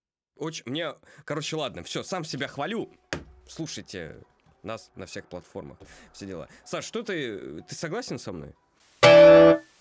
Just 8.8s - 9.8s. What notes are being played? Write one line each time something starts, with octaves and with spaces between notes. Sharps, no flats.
E3 D4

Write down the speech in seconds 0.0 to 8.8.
Очень... Мне... Короче, ладно, все, сам себя хвалю. Слушайте нас на всех платформах. Все дела. Саш, что ты... Ты согласен со мной?